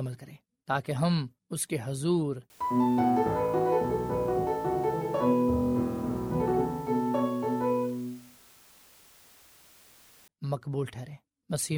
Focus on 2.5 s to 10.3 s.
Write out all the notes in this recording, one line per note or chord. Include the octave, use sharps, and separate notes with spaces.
B5
B2
A5
A2 F#5
A4
A1
B4
E3 F#4
B4
A4
B1
A4
A1 B4
F#4
A1
A4
C#2 F#4
A4
E3
A4
C#5
B2 B4
E1
A2
B1
E2 B4
A4
F#4
C#3 A4
B2 A4
B2 C#5
B2 A4
B4